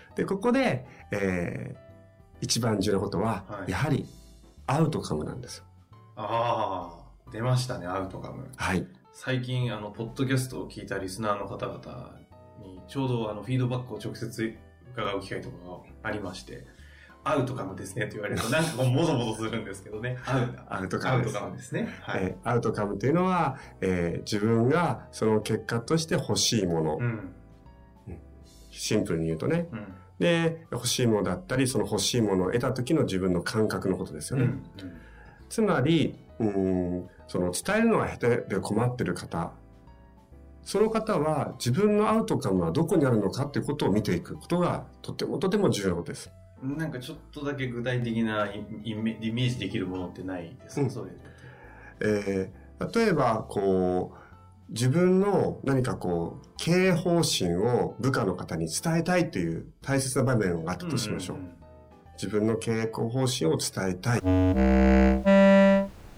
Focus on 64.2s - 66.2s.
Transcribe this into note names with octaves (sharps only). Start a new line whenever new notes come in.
F#2
C2
G3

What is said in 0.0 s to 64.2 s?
で、ここで、えー一番重要なことは、はいやはり、アウトカムなんですよ。ああ、出ましたね、アウトカム。はい。最近、あの、ポッドキャストを聞いたリスナーの方々に、ちょうどあの、フィードバックを直接伺う機会とかがありまして、アウトカムですねって言われると、 なんかこう、もぞもぞするんですけどね。アウトカムですアウトカムですね。はい。えーアウトカムというのは、えー自分がその結果として欲しいもの、うん。シンプルに言うとね。うん。で、欲しいものだったり、その欲しいものを得た時の自分の感覚のことですよね。うん。つまり、うーん、その伝えるのが下手で困ってる方、その方は自分のアウトカムはどこにあるのかっていうことを見ていくことがとてもとても重要です。なんかちょっとだけ具体的なイイメージできるものってないですか、うんそれって。えー例えば、こう、自分の何かこう、経営方針を部下の方に伝えたいという大切な場面があったとしましょう。んん自分の経営方針を伝えたい。